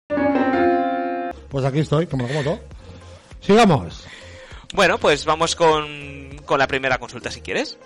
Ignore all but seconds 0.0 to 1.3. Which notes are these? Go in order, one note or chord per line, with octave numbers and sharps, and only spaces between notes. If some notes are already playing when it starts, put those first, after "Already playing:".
D4
C#4
C4
F4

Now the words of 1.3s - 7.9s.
pues aquí estoy, como lo como todo. Sigamos. Bueno, pues vamos con, con la primera consulta si quieres.